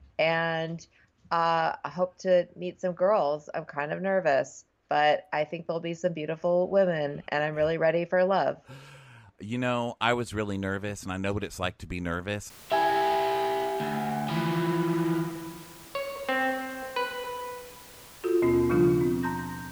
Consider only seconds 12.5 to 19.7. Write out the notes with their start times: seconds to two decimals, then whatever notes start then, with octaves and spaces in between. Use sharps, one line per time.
12.72 E4 G4 E5 G#5
13.80 D2
14.29 E3 F3
15.95 C#5
16.29 C4
16.96 B4
18.24 F4 F#4 A4
18.42 D#2 B2 B3 C#4 F4
18.70 C#3 F3 G3 D4 F4
19.01 C4
19.23 A5 A#5 C6 G6 A#6